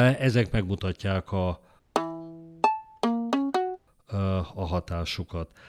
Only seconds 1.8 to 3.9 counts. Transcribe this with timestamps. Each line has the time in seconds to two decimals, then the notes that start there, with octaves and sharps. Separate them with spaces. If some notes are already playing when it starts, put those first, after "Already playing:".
1.96 E3
2.64 A5
3.03 A#3
3.33 C#4
3.54 F#4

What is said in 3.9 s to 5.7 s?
e, a hatásukat.